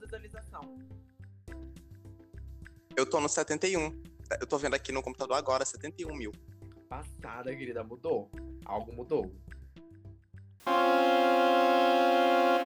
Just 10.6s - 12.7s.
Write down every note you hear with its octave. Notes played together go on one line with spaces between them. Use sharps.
C4 C#4 F4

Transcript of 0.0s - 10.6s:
visualização. Eu tô no 71. Eu tô vendo aqui no computador agora, 71 mil. Passada, querida, mudou. Algo mudou.